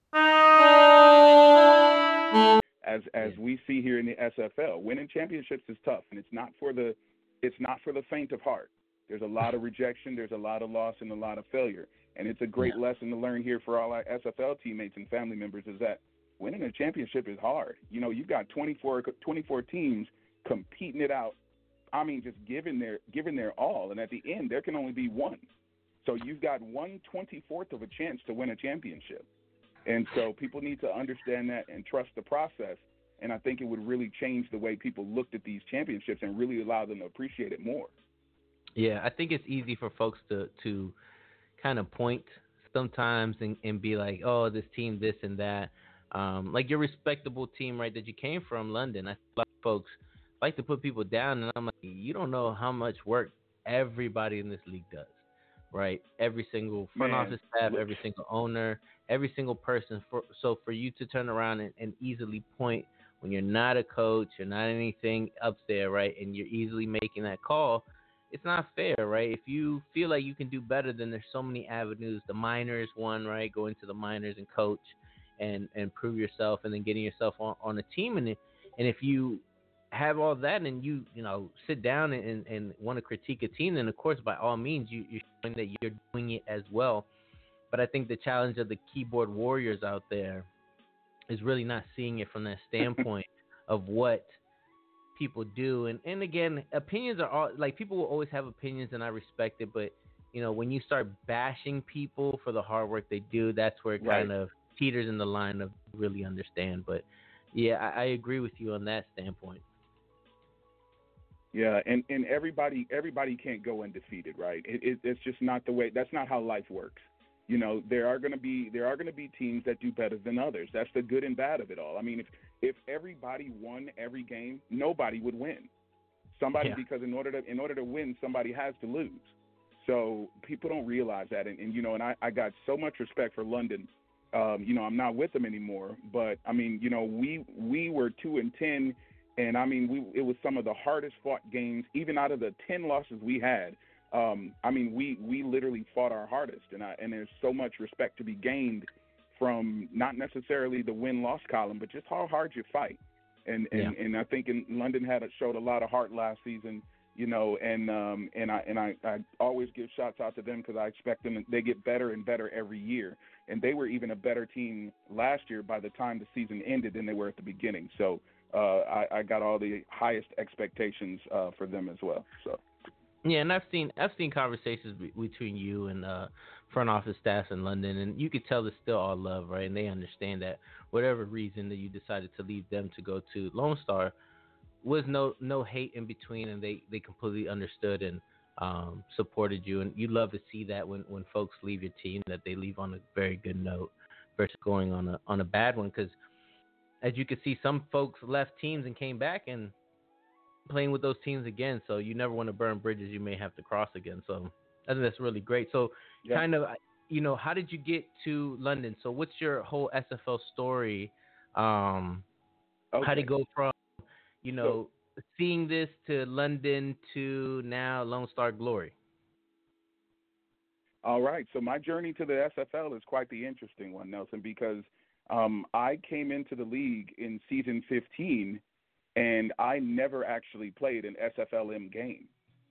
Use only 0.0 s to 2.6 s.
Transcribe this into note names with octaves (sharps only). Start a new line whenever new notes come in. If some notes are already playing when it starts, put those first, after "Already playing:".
D#4
D4
E4
A3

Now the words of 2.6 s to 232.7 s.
as as Yeah. we see here in the SFL. Winning championships is tough, and it's not for the it's not for the faint of heart. There's a lot of rejection, there's a lot of loss, and a lot of failure, and it's a great lesson to learn here for all our SFL teammates and family members is that winning a championship is hard. You know, you've got 24, 24 teams competing it out. I mean, just giving their giving their all, and at the end, there can only be one. So you've got one twenty fourth of a chance to win a championship, and so people need to understand that and trust the process. And I think it would really change the way people looked at these championships and really allow them to appreciate it more. Yeah, I think it's easy for folks to to kind of point sometimes and, and be like, oh, this team, this and that. Um, like your respectable team, right, that you came from, London. I like folks like to put people down, and I'm like, you don't know how much work everybody in this league does, right? Every single front Man, office staff, every single owner, every single person. For, so for you to turn around and, and easily point when you're not a coach, you're not anything up there, right, and you're easily making that call it's not fair, right? If you feel like you can do better, then there's so many avenues. The minors one, right? Go into the minors and coach and and prove yourself, and then getting yourself on, on a team. And and if you have all that, and you you know sit down and and want to critique a team, then of course by all means you you're showing that you're doing it as well. But I think the challenge of the keyboard warriors out there is really not seeing it from that standpoint of what people do and and again opinions are all like people will always have opinions and i respect it but you know when you start bashing people for the hard work they do that's where it Right. kind of teeters in the line of really understand but yeah I, I agree with you on that standpoint Yeah, and and everybody everybody can't go undefeated, right? It, it, it's just not the way. That's not how life works. You know, there are going to be there are going to be teams that do better than others. That's the good and bad of it all. I mean, if if everybody won every game, nobody would win. Somebody Yeah. because in order to in order to win, somebody has to lose. So people don't realize that, and, and you know, and I, I got so much respect for London. Um, you know, I'm not with them anymore, but I mean, you know, we we were two and ten and I mean, we it was some of the hardest fought games. Even out of the ten losses we had, um, I mean, we we literally fought our hardest, and I, and there's so much respect to be gained from not necessarily the win loss column, but just how hard you fight. And and, and I think in London had showed a lot of heart last season, you know, and um and I and I, I always give shots out to them because I expect them they get better and better every year, and they were even a better team last year by the time the season ended than they were at the beginning. So uh, I, I got all the highest expectations uh, for them as well. So Yeah, and I've seen I've seen conversations be- between you and uh, front office staff in London, and you could tell there's still all love, right? And they understand that whatever reason that you decided to leave them to go to Lone Star was no no hate in between, and they they completely understood and um, supported you. And you love to see that when when folks leave your team, that they leave on a very good note versus going on a on a bad one, because as you can see, some folks left teams and came back and playing with those teams again. So you never want to burn bridges you may have to cross again. So I think that's really great. So, Yeah. kind of, you know, how did you get to London? So, what's your whole SFL story? Um, Okay. How to go from, you know, seeing this to London to now Lone Star Glory? All right. So my journey to the SFL is quite the interesting one, Nelson, because um, I came into the league in season 15, and I never actually played an SFLM game,